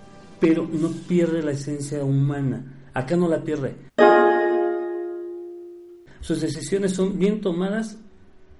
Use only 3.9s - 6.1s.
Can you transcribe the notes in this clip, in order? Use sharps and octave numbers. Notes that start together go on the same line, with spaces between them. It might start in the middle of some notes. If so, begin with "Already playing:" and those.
F4 G#4 D#5